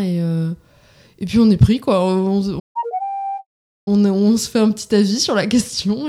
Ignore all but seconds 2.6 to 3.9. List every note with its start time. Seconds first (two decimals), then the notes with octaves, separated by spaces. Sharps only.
2.76 A#5
2.84 A#4
2.92 F#5
3.00 G5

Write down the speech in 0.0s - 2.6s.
Et, euh, et puis on est pris, quoi. On,